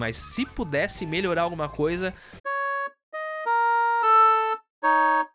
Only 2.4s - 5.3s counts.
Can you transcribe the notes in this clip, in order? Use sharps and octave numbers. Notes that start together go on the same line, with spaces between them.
C#5
D#5
A#4
A4 E6
D#4 C#5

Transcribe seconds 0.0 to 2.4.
Mas se pudesse melhorar alguma coisa,